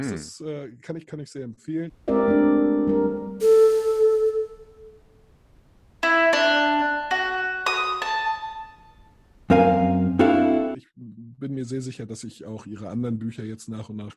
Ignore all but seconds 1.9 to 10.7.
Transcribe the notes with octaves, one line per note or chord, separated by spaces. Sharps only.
G#3 C4 G4 A#4 D5 E5
A3 D4
G3 A#4
A4
E4
D4
F#4
D#6
A5
F#2 C4 A#4 F5 G#5
C4 D4 E4 F#4 A4 F5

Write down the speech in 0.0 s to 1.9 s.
das ist, äh, kann, ich, kann ich sehr empfehlen.